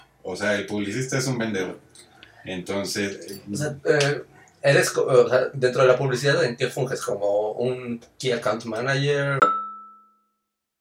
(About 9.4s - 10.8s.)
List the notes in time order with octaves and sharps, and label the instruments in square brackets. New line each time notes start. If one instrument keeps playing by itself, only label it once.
[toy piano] E6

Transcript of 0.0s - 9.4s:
O sea, el publicista es un vendedor. Entonces, O sea, eh, eres, co- o sea, dentro de la publicidad, ¿en qué funges? ¿Como un Key Account Manager?